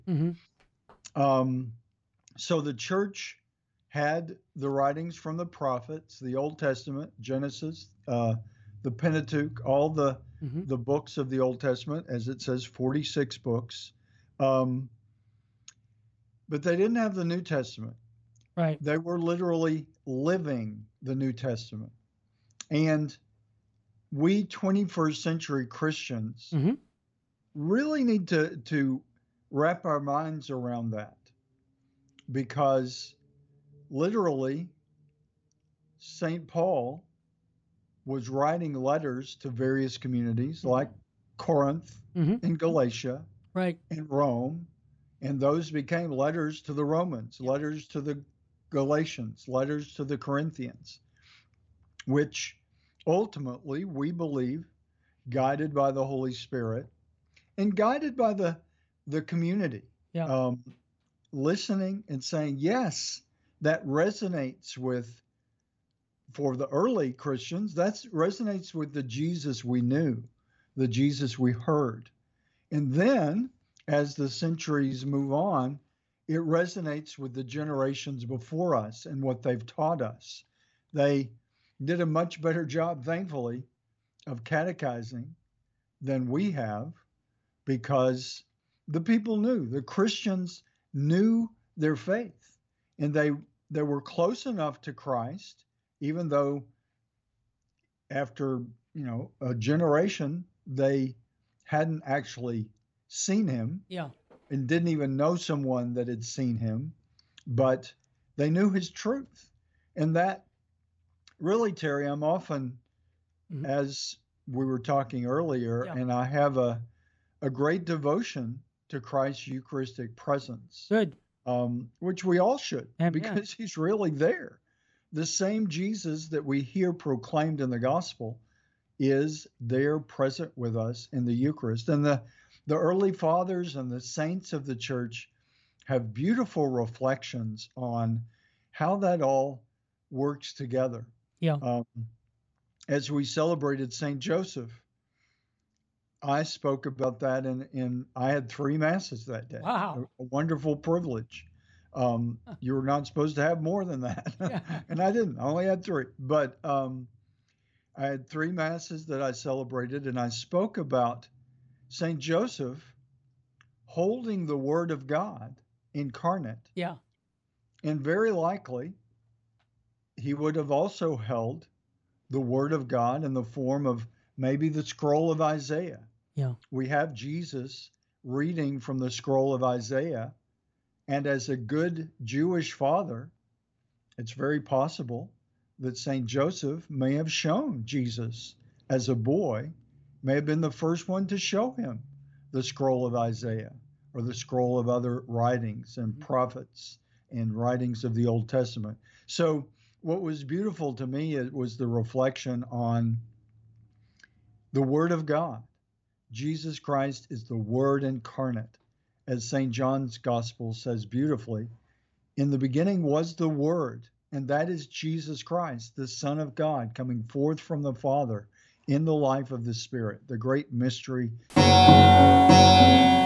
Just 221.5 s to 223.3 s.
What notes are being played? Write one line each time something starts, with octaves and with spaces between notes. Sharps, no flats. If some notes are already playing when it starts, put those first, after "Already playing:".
F#1 F#3
F#1
C#3
F#1 F#3
F2